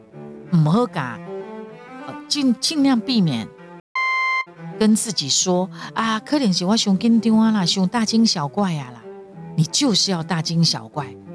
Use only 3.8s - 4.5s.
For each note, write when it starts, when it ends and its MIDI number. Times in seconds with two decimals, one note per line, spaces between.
3.95 4.41 84